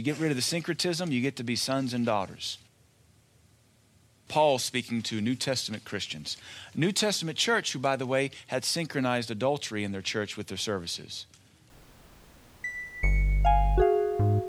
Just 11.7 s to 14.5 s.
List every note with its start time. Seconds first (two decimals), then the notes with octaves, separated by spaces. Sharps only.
12.64 B6
13.03 G1 C#7
13.45 F5 G#5
13.77 F#4 G#4 F5
14.19 G#2